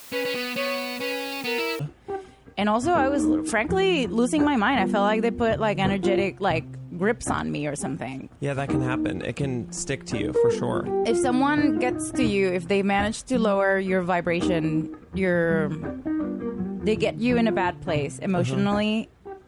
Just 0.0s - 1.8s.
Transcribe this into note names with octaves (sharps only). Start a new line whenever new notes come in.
C#4 B4
C#4
B3
B3 C#5
C#4 B4
B3 A#4
E4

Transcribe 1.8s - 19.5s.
Uh-huh. And also, I was frankly losing my mind. I felt like they put like energetic like grips on me or something. Yeah, that can happen. It can stick to you for sure. if someone gets to you, if they manage to lower your vibration, your they get you in a bad place emotionally.